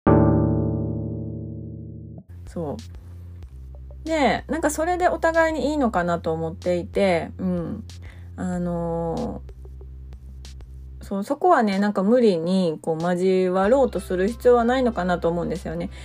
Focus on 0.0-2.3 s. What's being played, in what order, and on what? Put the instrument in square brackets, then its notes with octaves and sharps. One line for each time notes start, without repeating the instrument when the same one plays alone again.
[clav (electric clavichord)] D#2 A2 D4 G4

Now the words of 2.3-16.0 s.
そう。でなんかそれでお互いにいいのかなと思っていてうん。あのそうそこはねなんか無理にこう交わろうとする必要はないのかなと思うんですよね。